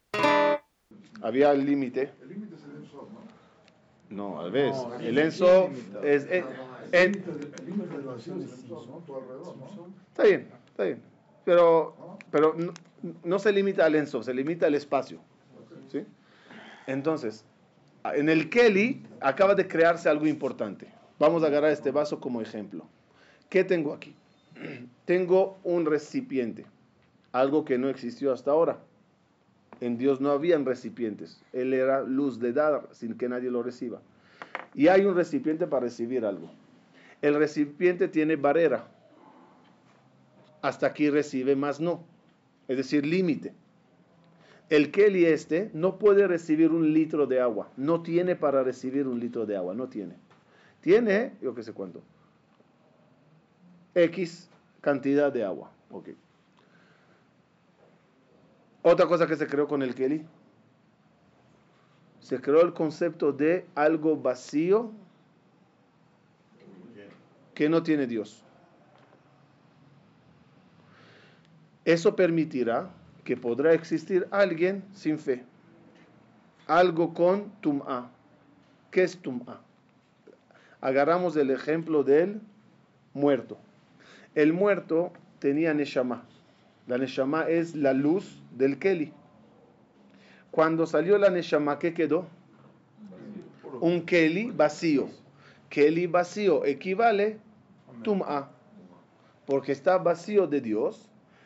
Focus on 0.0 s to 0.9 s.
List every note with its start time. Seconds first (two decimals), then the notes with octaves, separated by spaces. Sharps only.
0.14 G#3
0.18 E3
0.23 D4
0.28 E4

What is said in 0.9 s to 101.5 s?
había el límite. El límite es el Ensof, ¿no? No, al revés. No, el Enso es, es- El límite de- vacío es el Ensof, ¿no? Tu alrededor, ¿no? Está bien, está bien. Pero, pero no, no se limita al Enso, se limita al espacio. ¿sí? Entonces, en el Kelly acaba de crearse algo importante. Vamos a agarrar este vaso como ejemplo. ¿Qué tengo aquí? Tengo un recipiente, algo que no existió hasta ahora. En Dios no habían recipientes. Él era luz de dar sin que nadie lo reciba. Y hay un recipiente para recibir algo. El recipiente tiene barrera. Hasta aquí recibe, más no. Es decir, límite. El Kelly este no puede recibir un litro de agua. No tiene para recibir un litro de agua. No tiene. tiene, yo qué sé cuánto, X cantidad de agua. Ok. Otra cosa que se creó con el Kelly, se creó el concepto de algo vacío que no tiene Dios. Eso permitirá que podrá existir alguien sin fe. Algo con tum'a. ¿Qué es tum'a? Agarramos el ejemplo del muerto. El muerto tenía neshama. La neshama es la luz del Keli. Cuando salió la neshama, ¿qué quedó? Un Keli vacío. Keli vacío equivale tum'a. Porque está vacío de Dios.